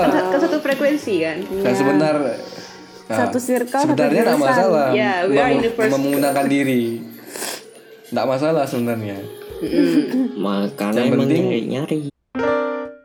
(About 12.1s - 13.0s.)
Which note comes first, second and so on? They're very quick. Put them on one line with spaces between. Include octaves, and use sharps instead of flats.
C4 A#4 D4 D5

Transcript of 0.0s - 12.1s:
Kan, kan satu frekuensi kan. Nah, sebenar nah, Satu circle, sebenarnya jurusan. masalah Ya, we are in the first- menggunakan diri nggak masalah sebenarnya Makanya Yang penting nyari-nyari.